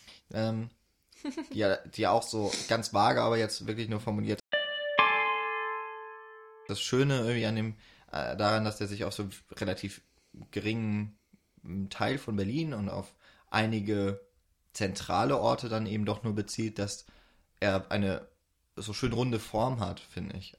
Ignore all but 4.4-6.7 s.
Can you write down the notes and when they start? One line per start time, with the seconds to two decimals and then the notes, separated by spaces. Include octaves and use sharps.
4.53 D5
4.99 A4 G#5 C6 D6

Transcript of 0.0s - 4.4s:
Ähm, die, ja, die auch so ganz vage, aber jetzt wirklich nur formuliert.